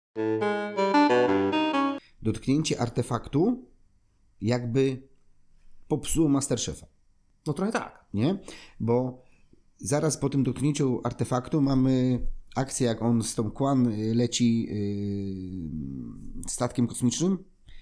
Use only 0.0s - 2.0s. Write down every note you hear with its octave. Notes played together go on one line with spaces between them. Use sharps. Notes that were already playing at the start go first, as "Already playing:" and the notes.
A2
G#3
G3
D4
B2
G2
D#4
C#4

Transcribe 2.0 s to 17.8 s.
dotknięcie artefaktu jakby popsuło Masterchefa. No trochę tak. nie? Bo zaraz po tym dotknięciu artefaktu mamy akcję, jak on z tą Kwan y, leci yy, statkiem kosmicznym